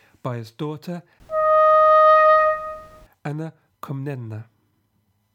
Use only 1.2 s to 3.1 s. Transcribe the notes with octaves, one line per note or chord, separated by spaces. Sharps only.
D#5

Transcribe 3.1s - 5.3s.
Anna Komnena.